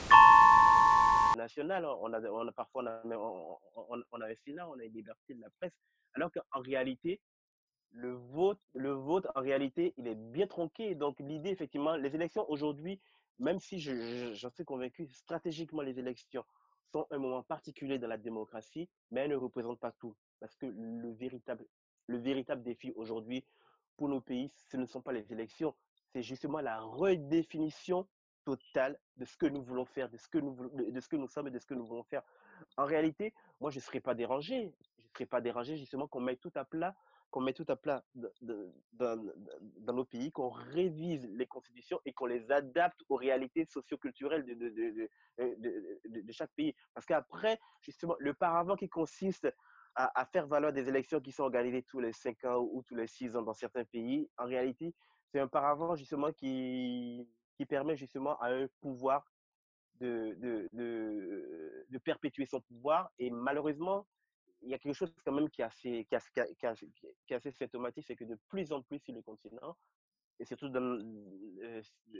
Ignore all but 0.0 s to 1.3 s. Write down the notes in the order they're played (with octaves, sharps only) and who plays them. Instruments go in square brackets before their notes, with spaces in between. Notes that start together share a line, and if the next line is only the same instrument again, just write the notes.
[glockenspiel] A5 A#5 C6 C#6 A6